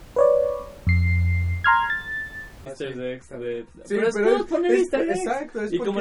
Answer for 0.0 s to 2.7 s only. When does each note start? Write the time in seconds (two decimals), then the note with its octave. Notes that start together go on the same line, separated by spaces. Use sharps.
0.16 B4 C#5 D5
0.87 F2 C7
1.64 A#5 C6 F6 G#6
1.90 A6